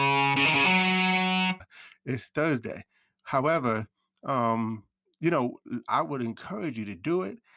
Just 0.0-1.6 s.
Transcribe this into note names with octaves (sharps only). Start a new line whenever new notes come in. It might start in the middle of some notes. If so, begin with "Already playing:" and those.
Already playing: C#3
C#3
D#3
C#3
F#3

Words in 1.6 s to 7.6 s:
it's Thursday. However, um, you know, I would encourage you to do it.